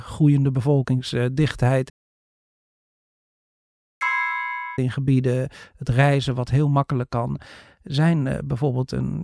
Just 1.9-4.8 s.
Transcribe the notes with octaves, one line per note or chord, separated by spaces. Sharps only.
B5 C6 E6 G#6 C7 C#7